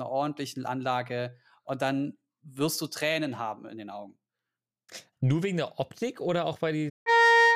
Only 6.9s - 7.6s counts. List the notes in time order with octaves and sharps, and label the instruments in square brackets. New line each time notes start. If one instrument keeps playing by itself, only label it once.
[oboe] A#4